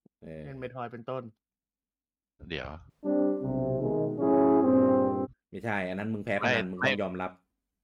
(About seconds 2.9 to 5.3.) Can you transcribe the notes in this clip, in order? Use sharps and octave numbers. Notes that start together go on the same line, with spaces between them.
G3 C4 D4
B1 C3
B2 D#3 G#3
A2 F#3 C#4 E4 G#4
G2 A#2 C4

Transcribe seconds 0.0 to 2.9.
เออเล่นเมทอยเป็นต้นเดี๋ยว